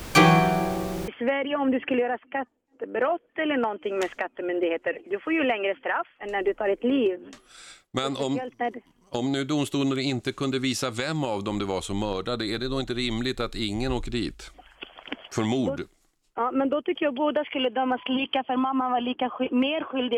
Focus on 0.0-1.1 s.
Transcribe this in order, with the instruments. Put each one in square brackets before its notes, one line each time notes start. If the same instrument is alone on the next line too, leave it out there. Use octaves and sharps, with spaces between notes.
[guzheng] E3 F#3 G4 G5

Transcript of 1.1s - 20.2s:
I Sverige om du skulle göra skattebrott eller någonting med skattemyndigheter, du får ju längre straff än när du tar ett liv. Men om, om nu domstolen inte kunde visa vem av dem det var som mördade, är det då inte rimligt att ingen åker dit? För mord? Ja, men då tycker jag båda skulle dömas lika för mamman var lika mer skyldig